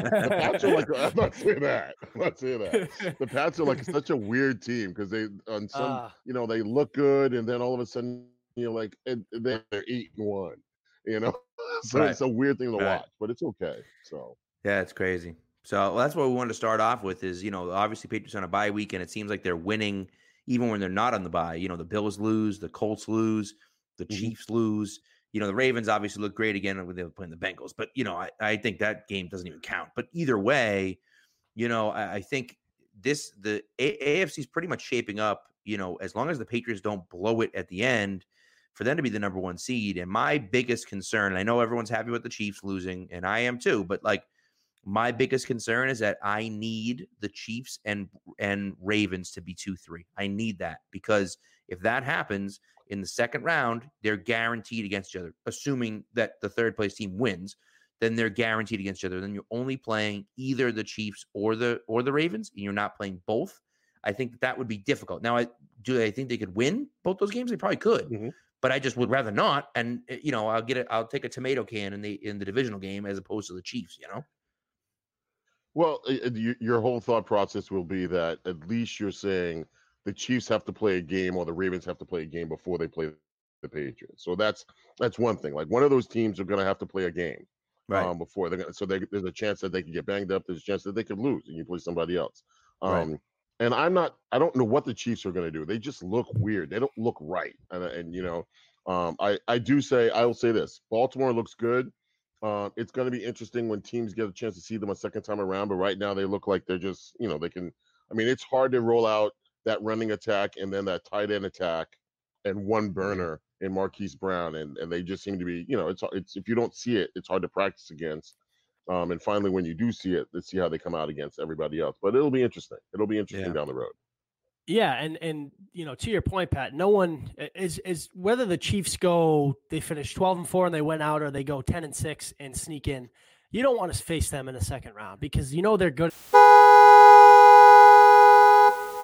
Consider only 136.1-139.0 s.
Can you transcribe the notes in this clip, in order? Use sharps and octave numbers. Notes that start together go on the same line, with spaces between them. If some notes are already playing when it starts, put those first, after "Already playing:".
G#4 B4